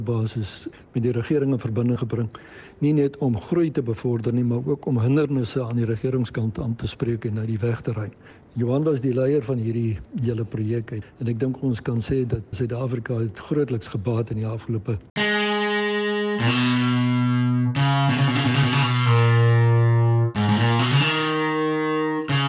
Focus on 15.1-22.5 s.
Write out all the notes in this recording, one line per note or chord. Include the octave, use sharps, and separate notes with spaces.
G#3
A#2
B2
C#3
B2
C#3
B2
C#3
B2
C#3
B2
C#3
B2
A#2
G#2
G#2
A#2
B2
C#3
D#3
C#3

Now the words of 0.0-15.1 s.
basis met die regering in verbinding gebring. Nie net om groei te bevorder nie, maar ook om hindernisse aan die regeringskant aan te spreek en uit die weg te ry. Johan was die leier van hierdie hele projek en ek dink ons kan sê dat Suid-Afrika het grootliks gebaat in die afgelope